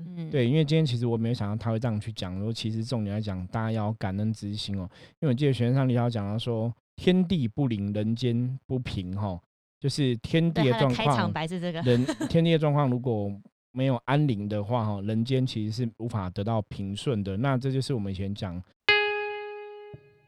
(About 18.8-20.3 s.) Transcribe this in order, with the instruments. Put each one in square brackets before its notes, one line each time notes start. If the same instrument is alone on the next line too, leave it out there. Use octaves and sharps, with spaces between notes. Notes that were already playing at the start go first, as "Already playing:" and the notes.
[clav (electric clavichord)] G#4